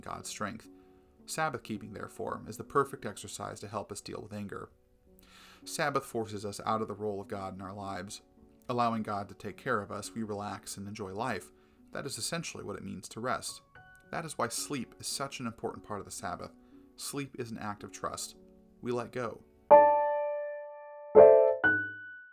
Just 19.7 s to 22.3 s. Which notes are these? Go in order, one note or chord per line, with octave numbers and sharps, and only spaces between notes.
D5 A5
A4 C5 D5 E5
F#6